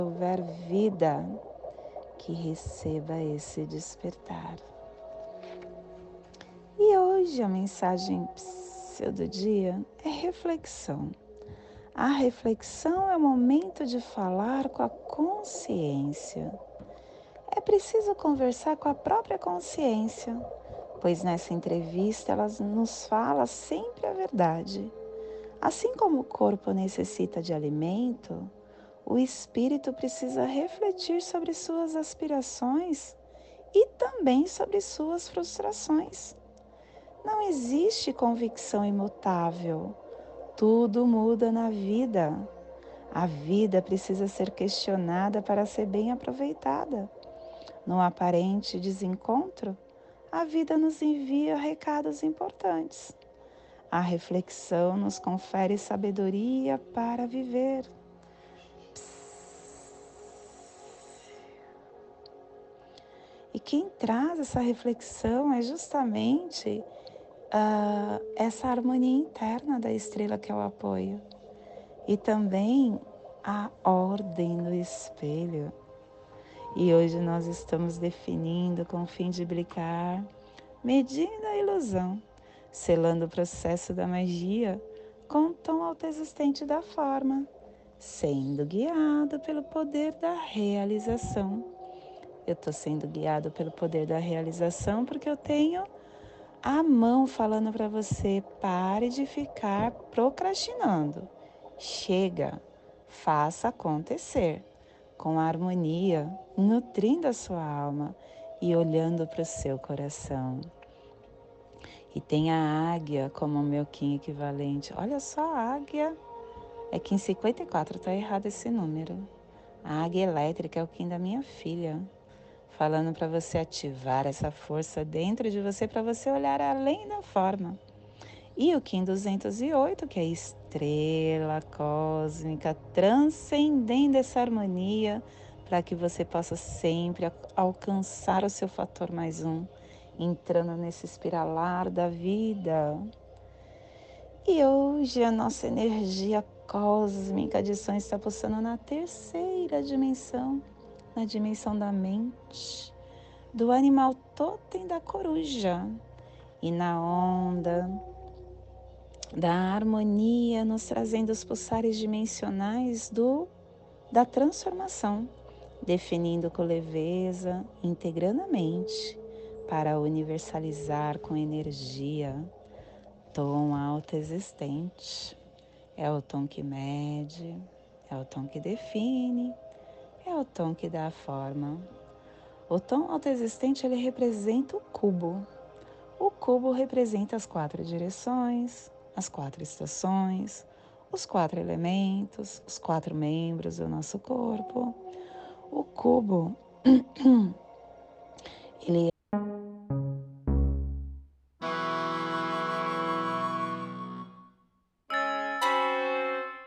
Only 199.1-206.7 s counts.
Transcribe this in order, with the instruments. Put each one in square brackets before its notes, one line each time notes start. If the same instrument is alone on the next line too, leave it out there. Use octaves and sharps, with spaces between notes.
[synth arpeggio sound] G#3
C#3
C#2
[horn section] E3 [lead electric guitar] F#3 B3 [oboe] E4 [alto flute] C#6
[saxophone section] G#3 C#4 [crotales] E6 A6
[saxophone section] C4 F#4 C5 [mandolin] C#4 B5